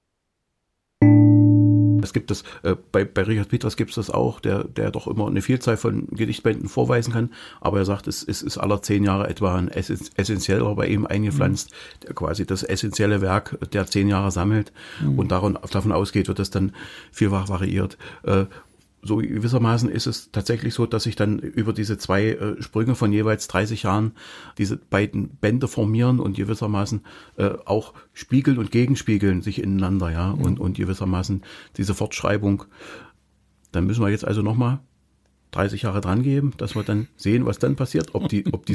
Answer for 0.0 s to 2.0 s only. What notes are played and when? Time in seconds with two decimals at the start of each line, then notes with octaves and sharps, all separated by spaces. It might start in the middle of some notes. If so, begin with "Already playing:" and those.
1.02 A2 D4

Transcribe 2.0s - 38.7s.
es gibt das, äh, bei, bei Richard Peters gibt es das auch, der, der doch immer eine Vielzahl von Gedichtbänden vorweisen kann, aber er sagt, es, es ist aller zehn Jahre etwa ein essentieller bei ihm eingepflanzt, mhm. der quasi das essentielle Werk der zehn Jahre sammelt und davon, davon ausgeht, wird das dann vielfach variiert. Äh, so gewissermaßen ist es tatsächlich so, dass sich dann über diese zwei äh, Sprünge von jeweils 30 Jahren diese beiden Bände formieren und gewissermaßen äh, auch spiegeln und gegenspiegeln sich ineinander, ja, mhm. und, und gewissermaßen diese Fortschreibung. Dann müssen wir jetzt also nochmal 30 Jahre dran geben, dass wir dann sehen, was dann passiert, ob die, ob die